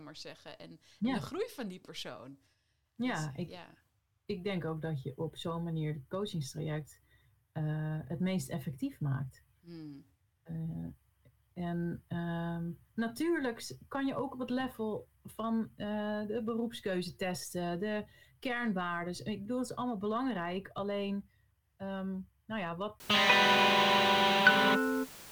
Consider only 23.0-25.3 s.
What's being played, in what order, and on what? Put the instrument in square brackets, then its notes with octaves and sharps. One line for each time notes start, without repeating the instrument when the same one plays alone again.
[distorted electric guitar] G3 G#3
[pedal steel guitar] F#4 B4
C4 A4 F#6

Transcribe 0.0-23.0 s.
maar zeggen. En, de groei van die persoon. Ja, Dus, ik, ja. Ik denk ook dat je op zo'n manier het coachingstraject eh, het meest effectief maakt. Hmm. Eh, en ehm, natuurlijk kan je ook op het level van eh, de beroepskeuzetesten, de kernwaardes. Ik bedoel, het is allemaal belangrijk. Alleen, ehm, nou ja, wat